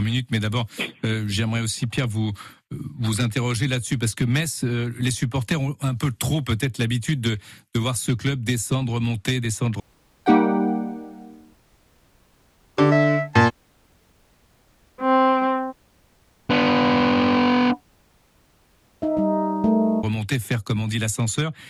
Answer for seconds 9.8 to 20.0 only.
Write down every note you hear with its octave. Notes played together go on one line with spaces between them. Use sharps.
G3 A#3 D#4 G4 F#5 G5
D3 G4
E5
A#2 A5
C4
B3 D4
D#4 E5
G3 D#4
A3 A#4